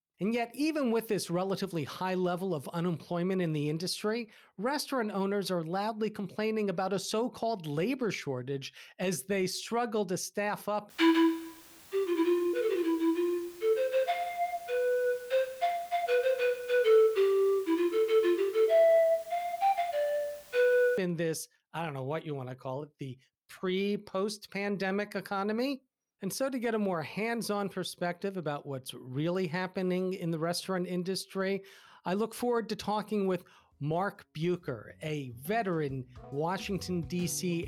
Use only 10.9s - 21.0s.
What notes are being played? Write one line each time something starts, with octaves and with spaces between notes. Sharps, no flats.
E4
E4
G4
F4
E4
F4
B4
A4
G4
F4
E4
E4
F4
A4
C5
C5
F5
B4
C5
F5
F5
B4
C5
B4
B4
A4
G4
E4
F4
A4
A4
F4
G4
A4
E5
F5
G5
F5
D5
B4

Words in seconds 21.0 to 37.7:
in this, I don't know what you want to call it, the pre post pandemic economy. And so, to get a more hands on perspective about what's really happening in the restaurant industry, I look forward to talking with Mark Bucher, a veteran Washington, D.C.